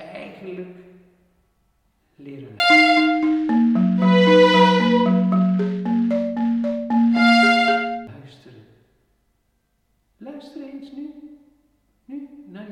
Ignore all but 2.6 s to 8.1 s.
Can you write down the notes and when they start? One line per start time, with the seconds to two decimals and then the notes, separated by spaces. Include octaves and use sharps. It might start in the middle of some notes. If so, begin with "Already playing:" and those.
Already playing: F5
2.70 D#4
2.97 D#4
3.23 D#4
3.49 A#3
3.75 F#3
4.01 F#3 B4
4.27 D#4
4.54 F#3
4.80 A#3
5.06 F#3
5.32 F#3
5.59 G#4
5.86 A#3
6.11 D5
6.37 A#3
6.64 D5
6.90 A#3
7.16 A#3 F5
7.43 G#4
7.68 G#4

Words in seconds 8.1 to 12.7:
luisteren. Luister eens nu, nu naar